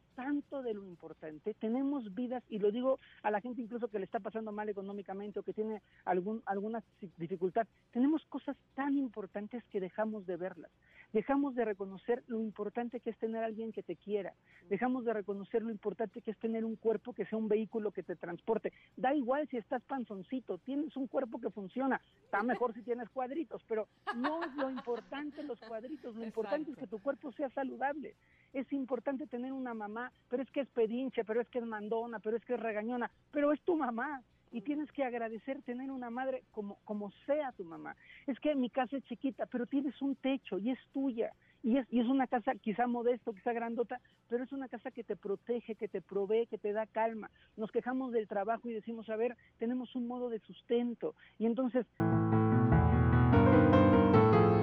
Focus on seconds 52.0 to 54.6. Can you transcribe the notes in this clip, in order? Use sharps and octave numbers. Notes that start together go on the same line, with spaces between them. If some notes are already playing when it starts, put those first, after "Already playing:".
Already playing: A2 E3
A2
A2
B2
E2
B2
B2
G2 A#4
C5
D#3 B4
G2 C5
G2 A#4
A2 A4
F3 G#4